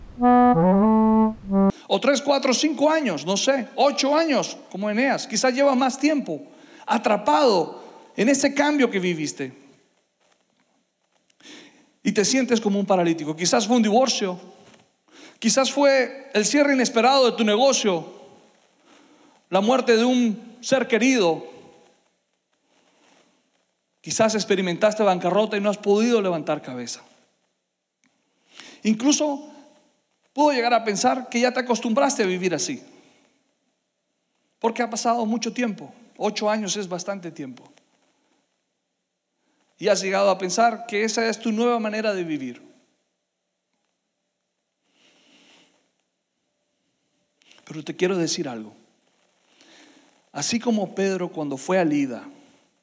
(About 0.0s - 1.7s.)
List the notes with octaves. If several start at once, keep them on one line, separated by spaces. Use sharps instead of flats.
B3
E3
F#3
G3
A3
G3